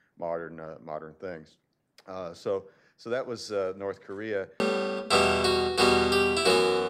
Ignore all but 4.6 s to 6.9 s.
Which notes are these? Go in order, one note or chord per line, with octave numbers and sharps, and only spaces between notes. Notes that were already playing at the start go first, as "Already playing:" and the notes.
Already playing: A2 G3 B3
E2 B2 G3 B3 E4
F#4
E2 B2 G3 B3 F#4
G4
E4
F#2 E3 B3 F#4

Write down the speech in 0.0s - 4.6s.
modern, uh, modern things. Uh, so, so that was uh, North Korea.